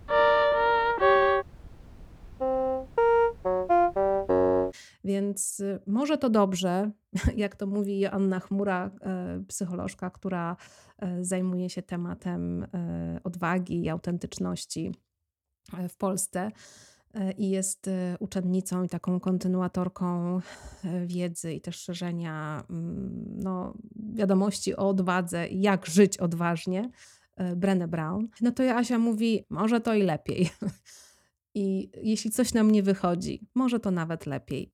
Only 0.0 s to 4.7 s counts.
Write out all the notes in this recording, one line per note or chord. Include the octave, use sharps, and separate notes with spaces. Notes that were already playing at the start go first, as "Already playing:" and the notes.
A#4 D5
A#4
G4 C#5
C4
A#4
F#3
F4
G3
F#2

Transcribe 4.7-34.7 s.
Więc może to dobrze, jak to mówi Joanna Chmura, psycholożka, która zajmuje się tematem E, odwagi i autentyczności e, w Polsce e, i jest uczennicą i taką kontynuatorką wiedzy i też szerzenia mm, no, wiadomości o odwadze jak żyć odważnie, Brené Brown, no to Asia mówi, może to i lepiej. I jeśli coś nam nie wychodzi, może to nawet lepiej.